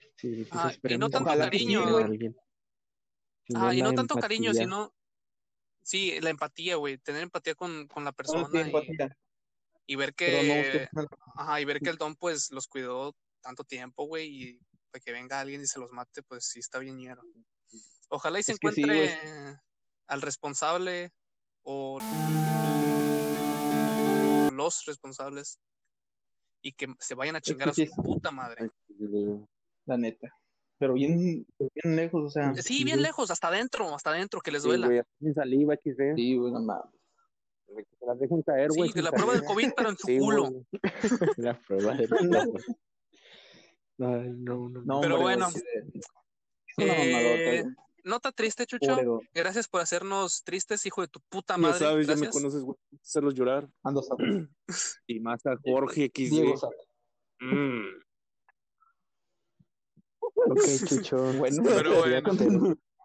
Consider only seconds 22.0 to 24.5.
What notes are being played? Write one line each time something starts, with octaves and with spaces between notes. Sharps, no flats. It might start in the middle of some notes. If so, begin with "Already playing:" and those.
Already playing: A3 A4
D#3
D#3
A3
D3
A3
A3
D3
D3 A4
D3
A3
D3
A4
A3 G4
D3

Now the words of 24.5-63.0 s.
los responsables y que se vayan a chingar a sí, su puta madre. la neta. Pero bien, bien lejos, o sea. Sí, bien lejos, hasta adentro, hasta adentro, que les Sí, duela. güey, sin saliva, XD. Sí, güey, no mames. Que se las dejen caer, güey. Sí, que sin la prueba del. COVID, pero en su Sí, culo. güey. La prueba del COVID. Ay, no, no, No, Pero hombre, bueno. güey, sí, es una Eh. Nota triste, Chucho. Pobre. Gracias por hacernos tristes, hijo de tu puta Ya madre. sabes, ya me conoces, güey. Hacerlos llorar. Ando Sato. Y más a Jorge XD. Diego Sato. Mm. Ok, Chucho. Bueno, Pero Ya bueno.